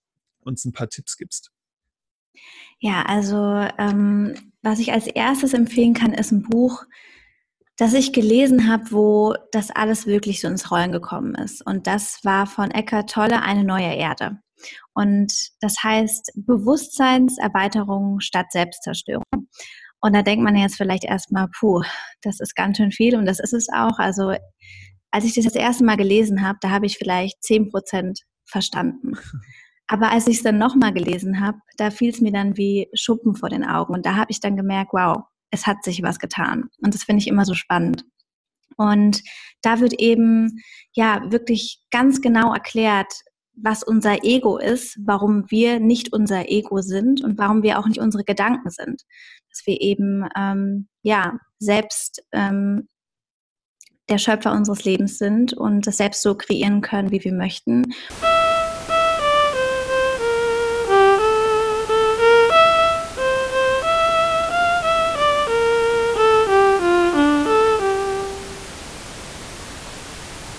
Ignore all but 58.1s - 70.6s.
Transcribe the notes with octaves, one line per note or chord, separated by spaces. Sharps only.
E5
E5
D5
C5
C5
A#4
G4
A4
A4
A#4
E5
C5
C5
E5
F5
E5
D5
A#4
A4
G4
F4
D4
A4
G4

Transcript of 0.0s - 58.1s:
uns ein paar Tipps gibst. Ja, also ähm, was ich als erstes empfehlen kann, ist ein Buch, das ich gelesen habe, wo das alles wirklich so ins Rollen gekommen ist. Und das war von Eckart Tolle, Eine neue Erde. Und das heißt Bewusstseinserweiterung statt Selbstzerstörung. Und da denkt man jetzt vielleicht erstmal, puh, das ist ganz schön viel und das ist es auch. Also als ich das das erste Mal gelesen habe, da habe ich vielleicht zehn Prozent verstanden. Aber als ich es dann nochmal gelesen habe, da fiel es mir dann wie Schuppen vor den Augen. Und da habe ich dann gemerkt, wow, es hat sich was getan. Und das finde ich immer so spannend. Und da wird eben ja wirklich ganz genau erklärt, was unser Ego ist, warum wir nicht unser Ego sind und warum wir auch nicht unsere Gedanken sind. Dass wir eben ähm, ja selbst ähm, der Schöpfer unseres Lebens sind und das selbst so kreieren können, wie wir möchten